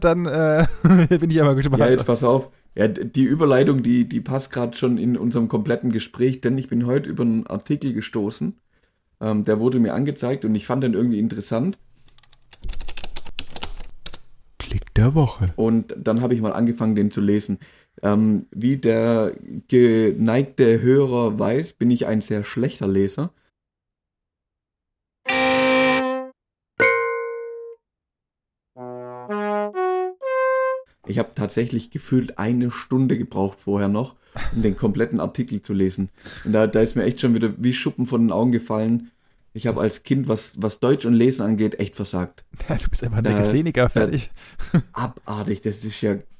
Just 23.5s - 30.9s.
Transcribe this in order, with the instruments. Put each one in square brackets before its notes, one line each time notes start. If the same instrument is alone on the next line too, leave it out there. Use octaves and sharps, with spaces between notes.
[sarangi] C4 [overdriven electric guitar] G4 A#4
[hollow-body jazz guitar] A#4 C5 [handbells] F#6 C7 C#7
[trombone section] B2
G#3
F#4
C5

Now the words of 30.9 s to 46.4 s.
Ich habe tatsächlich gefühlt eine Stunde gebraucht vorher noch, um den kompletten Artikel zu lesen. Und da, da ist mir echt schon wieder wie Schuppen von den Augen gefallen. Ich habe als Kind, was, was Deutsch und Lesen angeht, echt versagt. Ja, du bist einfach ein Legastheniker, fertig. Abartig, das ist ja